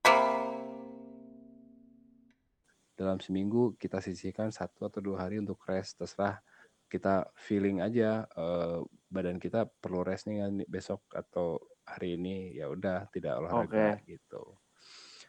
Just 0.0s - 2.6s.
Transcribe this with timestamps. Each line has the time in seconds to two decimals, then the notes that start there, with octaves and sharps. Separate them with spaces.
0.05 C3 A#3 B5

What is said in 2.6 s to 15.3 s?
dalam seminggu kita sisihkan satu atau dua hari untuk rest terserah kita feeling aja eh, badan kita perlu rest nih kan besok atau hari ini ya udah tidak olahraga gitu.